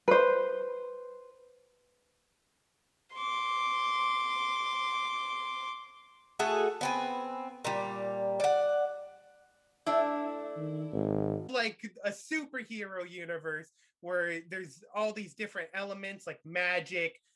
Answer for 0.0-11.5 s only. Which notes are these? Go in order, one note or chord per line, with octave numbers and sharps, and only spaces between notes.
B4 C5
C6 D6
A3 F#4 G#4 A4
B3 C4 G#5
A#2 G3
D5 F#5
A3 D4 E4
D#3
G#1